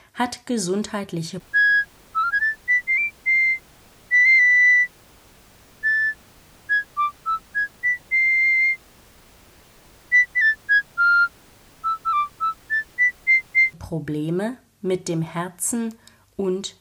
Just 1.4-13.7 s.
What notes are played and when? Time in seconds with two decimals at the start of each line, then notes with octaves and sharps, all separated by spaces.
1.54 G#6
2.15 E6
2.23 F6
2.32 G#6
2.41 A6
2.68 B6
2.88 C7
2.98 D7
3.26 C7
4.12 B6
4.25 C7
4.39 B6
5.84 A6
6.70 G#6
6.97 D6
7.26 E6
7.55 G#6
7.84 B6
8.12 C7
10.12 B6
10.36 B6
10.41 A6
10.69 G#6
10.98 F6
11.84 E6
12.05 E6
12.13 D6
12.41 E6
12.70 A6
12.99 B6
13.27 C7
13.55 C7